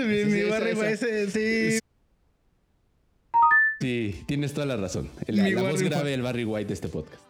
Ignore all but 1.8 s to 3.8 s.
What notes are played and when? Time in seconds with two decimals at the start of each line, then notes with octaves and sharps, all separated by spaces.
3.34 A#5
3.42 D#6
3.51 A6